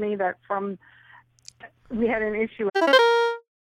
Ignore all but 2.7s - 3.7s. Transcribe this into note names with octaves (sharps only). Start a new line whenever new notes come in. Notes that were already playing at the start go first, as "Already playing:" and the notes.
G4
E4
C#4
C5
A#4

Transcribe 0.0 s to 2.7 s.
me that from we had an issue.